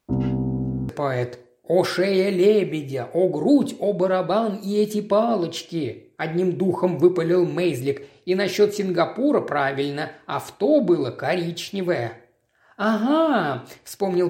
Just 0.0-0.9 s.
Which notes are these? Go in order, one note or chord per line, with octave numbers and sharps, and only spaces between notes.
C2 C3 G3 B3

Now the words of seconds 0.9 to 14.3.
поэт. «О шея лебедя, о грудь, о барабан и эти палочки!» Одним духом выпалил Мейзлик. И насчет Сингапура правильно, авто было коричневое. «Ага»,– вспомнил